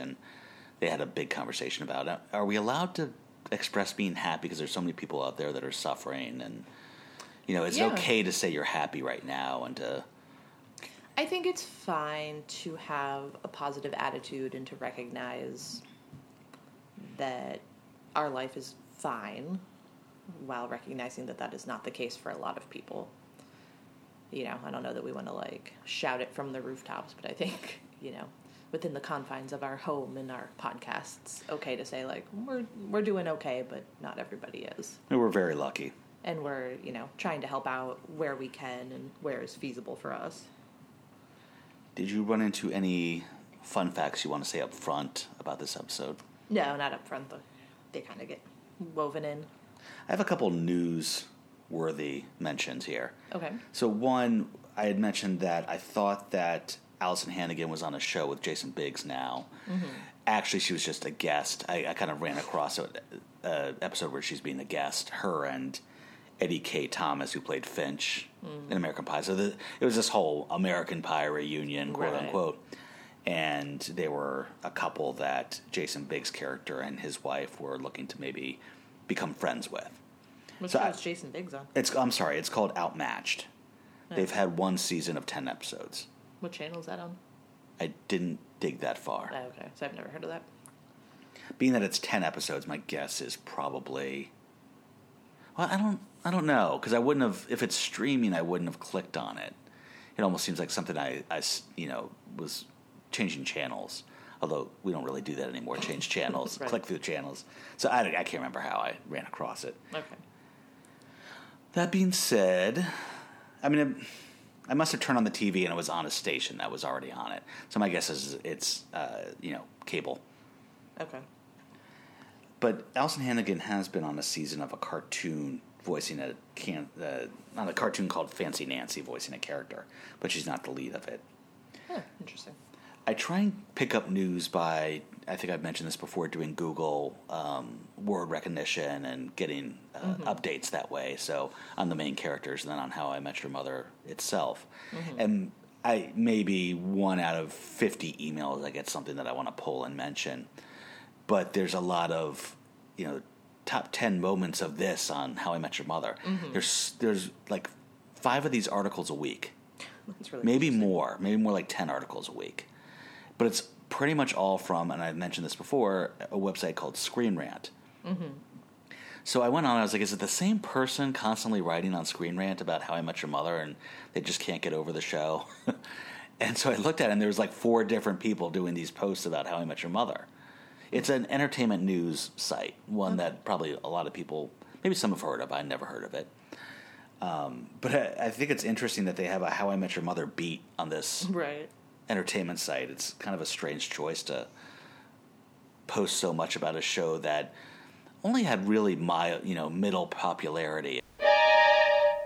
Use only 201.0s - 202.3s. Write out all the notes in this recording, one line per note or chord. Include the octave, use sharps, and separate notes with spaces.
D5 D#5 G#5 A#5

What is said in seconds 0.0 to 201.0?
And they had a big conversation about it. Are we allowed to express being happy because there's so many people out there that are suffering? And you know, it's Yeah. okay to say you're happy right now and to I think it's fine to have a positive attitude and to recognize that our life is fine while recognizing that that is not the case for a lot of people. You know, I don't know that we want to like shout it from the rooftops, but I think, you know, within the confines of our home and our podcasts, okay to say like we're we're doing okay, but not everybody is. we're very lucky. And we're, you know, trying to help out where we can and where is feasible for us. Did you run into any fun facts you want to say up front about this episode? No, not up front though. They kind of get woven in. I have a couple news-worthy mentions here. Okay. So one, I had mentioned that I thought that Alyson Hannigan was on a show with Jason Biggs now. Mm-hmm. Actually, she was just a guest. I, I kind of ran across an episode where she's being a guest. Her and Eddie Kaye Thomas, who played Finch mm. in American Pie. So the, it was this whole American Pie reunion, quote Right. unquote. And they were a couple that Jason Biggs' character and his wife were looking to maybe become friends with. Which So I- Jason Biggs on? It's I'm sorry, it's called Outmatched. They've oh. had one season of ten episodes. What channel is that on? I didn't dig that far. Oh, okay. So I've never heard of that. Being that it's ten episodes, my guess is probably. Well, I don't, I don't know because I wouldn't have if it's streaming. I wouldn't have clicked on it. It almost seems like something I, I you know, was changing channels. Although we don't really do that anymore. Change channels, Right. click through channels. So I, I can't remember how I ran across it. Okay. That being said, I mean, it, I must have turned on the TV and it was on a station that was already on it. So my guess is it's, uh, you know, cable. Okay. But Alyson Hannigan has been on a season of a cartoon voicing a can uh, on a cartoon called Fancy Nancy voicing a character, but she's not the lead of it. Huh, interesting. I try and pick up news by I think I've mentioned this before doing Google um, word recognition and getting uh, updates that way. So on the main characters and then on How I Met Your Mother itself, and I maybe one out of fifty emails I get something that I want to pull and mention, but there's a lot of you know top ten moments of this on How I Met Your Mother. There's there's like five of these articles a week. That's really maybe more, maybe more like ten articles a week. But it's pretty much all from, and I mentioned this before, a website called Screen Rant. So I went on. I was like, "Is it the same person constantly writing on Screen Rant about How I Met Your Mother, and they just can't get over the show?" and so I looked at it, and there was like four different people doing these posts about How I Met Your Mother. It's an entertainment news site, one that probably a lot of people, maybe some have heard of. I never heard of it. Um, but I, I think it's interesting that they have a How I Met Your Mother beat on this Right. Entertainment site. It's kind of a strange choice to post so much about a show that only had really my you know middle popularity.